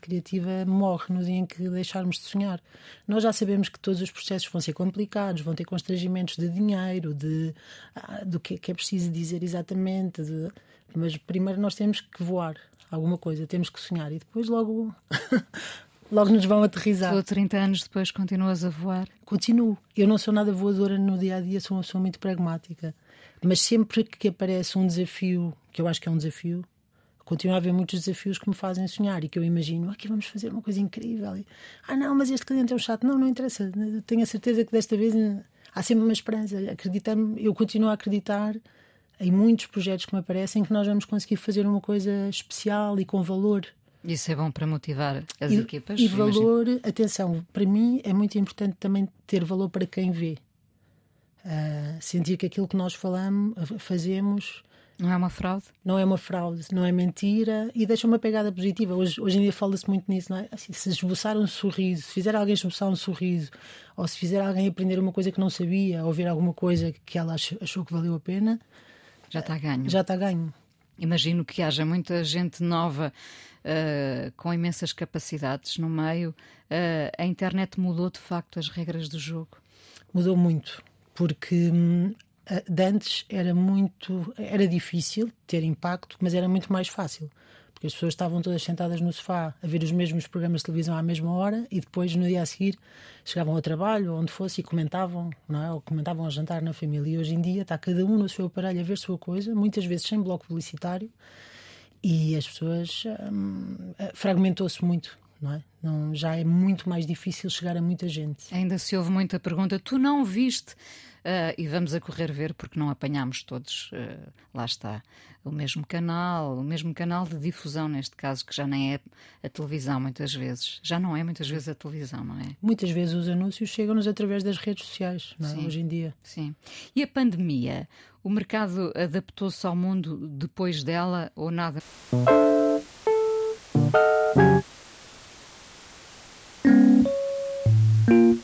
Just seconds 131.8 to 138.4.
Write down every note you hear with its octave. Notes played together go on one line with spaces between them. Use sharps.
B2
D4 A4 C5 E5
A4
A#2 D3
A4 D#5 F#5 F6
F2 C#3 F#3 G4 G#5 G#6
G#3 B3 C#4
C#5
A2
A#3 F4